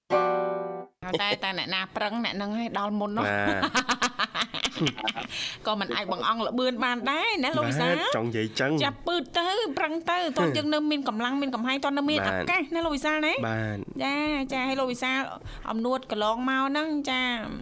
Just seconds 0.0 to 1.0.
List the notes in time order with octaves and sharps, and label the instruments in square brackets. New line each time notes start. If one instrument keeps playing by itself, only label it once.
[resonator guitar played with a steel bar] F3 G3 B3 F#4 D5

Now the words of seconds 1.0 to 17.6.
តែតែអ្នកណាប្រឹងអ្នកហ្នឹងឲ្យដល់មុននោះបាទក៏មិនអាចបងអង្គលបឿនបានដែរណាលោកវិសាលចង់និយាយចឹងចាប់ពឺតទៅប្រឹងទៅតោះយើងនៅមានកម្លាំងមានកំហែងតោះនៅមានបាឱទកាសណាលោកវិសាលណាបាទចាចាឲ្យលោកវិសាលអំនួតកន្លងមកហ្នឹងចា